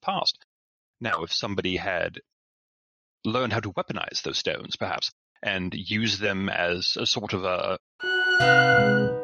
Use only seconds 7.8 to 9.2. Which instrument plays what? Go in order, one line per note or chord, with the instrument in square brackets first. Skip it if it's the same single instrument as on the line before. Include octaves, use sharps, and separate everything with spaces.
[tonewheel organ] F#4 [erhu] F#6
[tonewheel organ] C3 [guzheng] B3 D#4 D#5 [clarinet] F5
[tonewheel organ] C3 G#3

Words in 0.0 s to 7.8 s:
passed. Now, if somebody had learned how to weaponize those stones, perhaps, and use them as a sort of a,